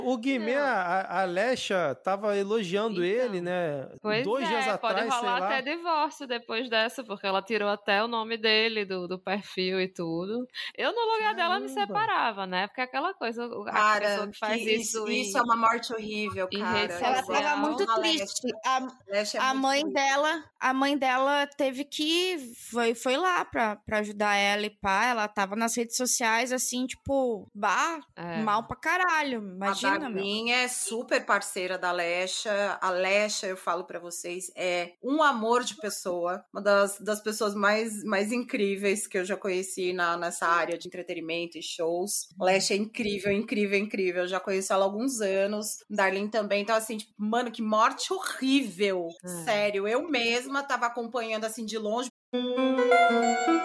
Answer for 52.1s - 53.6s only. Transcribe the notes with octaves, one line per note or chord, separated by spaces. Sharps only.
B3
C4
B4
F5
A#3
F#5
E4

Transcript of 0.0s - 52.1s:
o Guimê, a, a Lecha tava elogiando então, ele, né? Pois Dois é, dias pode atrás, rolar até divórcio depois dessa, porque ela tirou até o nome dele do, do perfil e tudo. Eu, no lugar Caramba. dela, me separava, né? Porque aquela coisa, a cara, pessoa que faz que isso. Isso, é uma morte horrível, cara. Ela tava muito triste. A, é a mãe triste. dela, a mãe dela teve que foi, foi lá pra, pra ajudar ela e pá. Ela tava nas redes sociais, assim, tipo, bah, é. mal pra caralho. Imagina, a minha é super parceira da Lecha. A Lecha, eu falo para vocês, é um amor de pessoa. Uma das, das pessoas mais, mais incríveis que eu já conheci na, nessa área de entretenimento e shows. Lecha é incrível, incrível, incrível. Eu já conheço ela há alguns anos. Darlene também. Então, assim, tipo, mano, que morte horrível. Hum. Sério, eu mesma tava acompanhando assim de longe,